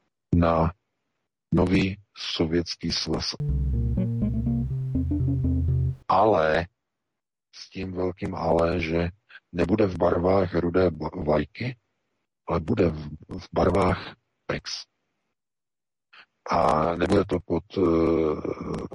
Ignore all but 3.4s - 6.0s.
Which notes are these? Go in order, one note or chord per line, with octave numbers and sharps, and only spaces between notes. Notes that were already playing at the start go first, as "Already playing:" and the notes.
Already playing: D3
C2
A#2
A#2 F#3
C2 G#3
A3
C3 A#3
C3
E2 C4
D4
C3
C#4
E2 C4
C3